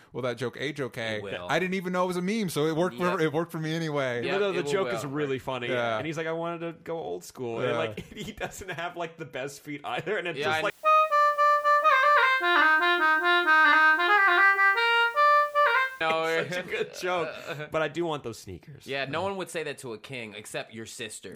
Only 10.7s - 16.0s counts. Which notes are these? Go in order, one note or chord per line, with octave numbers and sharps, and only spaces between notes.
D#5
D5
D5
D5
D#5
C5
D5
A#4
C5
F4
D4
D#4
F4
D#4
F4
D#4
D4
D#4
F4
G#4
G4
F4
G4
G4
A#4
D5
D5
A#4
C5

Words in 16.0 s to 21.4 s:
know. it's such a good joke. But I do want those sneakers. Yeah, no one would say that to a king except your sister.